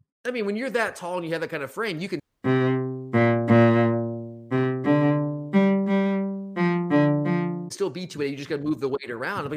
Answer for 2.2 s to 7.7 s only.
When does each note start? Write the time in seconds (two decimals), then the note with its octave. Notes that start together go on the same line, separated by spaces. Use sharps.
2.45 C3
3.14 A#2
3.48 A#2
4.51 C3
4.85 D3
5.53 G3
5.87 G3
6.57 F3
6.91 D3
7.25 F3